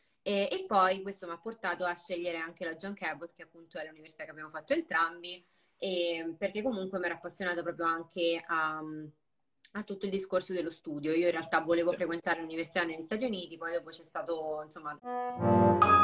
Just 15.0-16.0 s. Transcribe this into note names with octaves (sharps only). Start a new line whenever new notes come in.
B3
G2 A#2 F3
F#2 G#3 G#5 D#6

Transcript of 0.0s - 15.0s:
E, e poi questo mi ha portato a scegliere anche la John Cabot, che appunto è l'università che abbiamo fatto entrambi, e- perché comunque mi ero appassionata proprio anche a, a tutto il discorso dello studio. Io in realtà volevo sì, frequentare l'università negli Stati Uniti, poi dopo c'è stato, insomma,